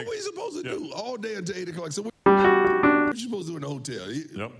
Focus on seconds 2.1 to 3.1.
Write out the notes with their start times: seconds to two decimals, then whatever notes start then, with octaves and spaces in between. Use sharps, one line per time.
2.26 G3
2.44 F#4
2.64 F#4
2.83 D4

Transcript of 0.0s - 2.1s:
we supposed to do all day until 8 o'clock? So what